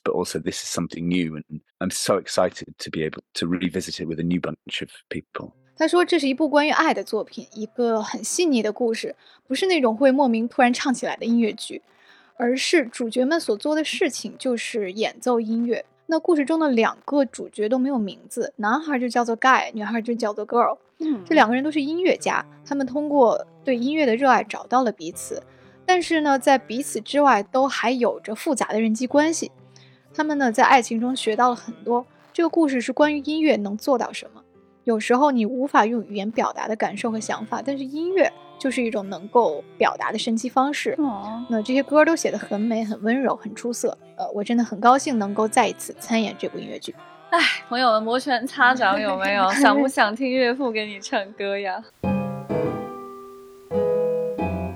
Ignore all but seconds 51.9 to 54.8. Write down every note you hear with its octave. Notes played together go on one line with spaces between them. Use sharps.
C#3 G3 C5 G#5
B2 D3 D#3 G#3 E4
G4 G5
E3 G#3
F2 F#3 E4 G4 G#5